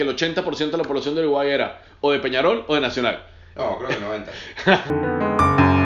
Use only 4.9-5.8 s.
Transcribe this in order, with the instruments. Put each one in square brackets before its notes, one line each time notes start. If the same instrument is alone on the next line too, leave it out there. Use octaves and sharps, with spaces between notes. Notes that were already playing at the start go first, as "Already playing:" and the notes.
Already playing: [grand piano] F2 D3 D#3
B3
G#3
F#1 D6
F#2